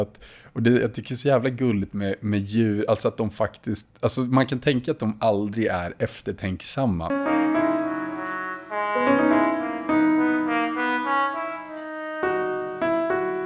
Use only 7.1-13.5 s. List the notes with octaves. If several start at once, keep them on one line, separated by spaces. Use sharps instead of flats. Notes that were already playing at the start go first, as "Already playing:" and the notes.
Already playing: C#4
A#3 D#4
G#3 E4
F#3
F#3
G#3
B3
C#4
D#4
G#3 E4
A#3
B3 D#4
B3
A#3
B3
C#4
E4
D#4
F#4
E4
F#4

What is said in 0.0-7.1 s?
Att, och det, jag tycker det är så jävla gulligt med, med djur. Alltså att de faktiskt... Alltså man kan tänka att de aldrig är eftertänksamma.